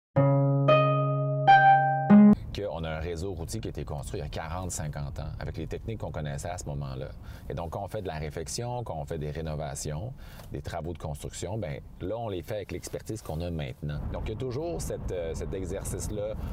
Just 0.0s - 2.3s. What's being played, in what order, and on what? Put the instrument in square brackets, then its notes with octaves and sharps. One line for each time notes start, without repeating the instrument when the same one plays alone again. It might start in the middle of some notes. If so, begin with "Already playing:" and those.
[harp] C#3
D#5
G5
G#3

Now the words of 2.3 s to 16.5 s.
qu'on a un réseau routier qui a été construit il y a 40-50 ans, avec les techniques qu'on connaissait à ce moment-là. Et donc, quand on fait de la réflexion, quand on fait des rénovations, des travaux de construction, ben là, on les fait avec l'expertise qu'on a maintenant. Donc, il y a toujours euh, cet exercice-là